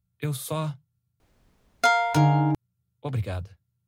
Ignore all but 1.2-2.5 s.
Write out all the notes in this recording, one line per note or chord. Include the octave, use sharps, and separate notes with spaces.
A#4 F5
D3 D#4 G#4 A#4 F5